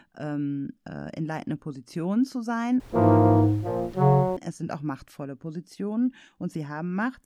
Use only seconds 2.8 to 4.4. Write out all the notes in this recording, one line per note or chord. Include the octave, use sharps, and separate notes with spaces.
G#2 E3 F3 A#3
A#2 F3
C#3 F#3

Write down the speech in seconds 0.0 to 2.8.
ähm, äh, in leitende Positionen zu sein.